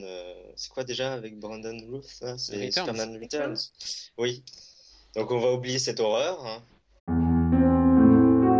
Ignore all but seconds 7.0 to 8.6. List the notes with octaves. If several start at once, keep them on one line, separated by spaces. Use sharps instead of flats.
E2
C4
A2
F#4